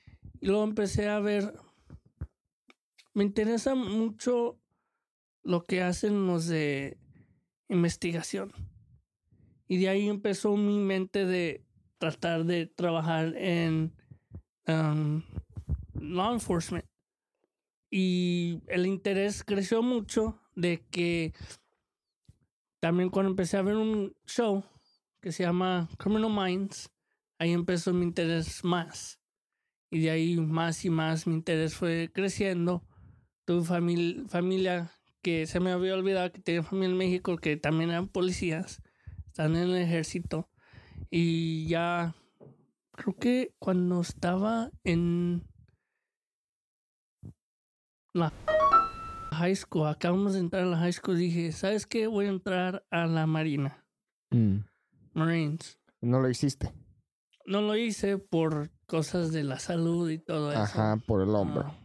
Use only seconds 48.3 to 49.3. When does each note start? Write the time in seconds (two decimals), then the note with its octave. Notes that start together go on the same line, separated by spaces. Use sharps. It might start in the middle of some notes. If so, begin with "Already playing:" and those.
48.48 D#5
48.60 C#6
48.72 E6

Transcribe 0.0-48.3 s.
Y luego empecé a ver, me interesa mucho lo que hacen los de investigación. Y de ahí empezó mi mente de tratar de trabajar en um, law enforcement. Y el interés creció mucho de que también cuando empecé a ver un show que se llama Criminal Minds, ahí empezó mi interés más. Y de ahí más y más mi interés fue creciendo. Tuve familia que se me había olvidado que tenía familia en México que también eran policías están en el ejército y ya creo que cuando estaba en la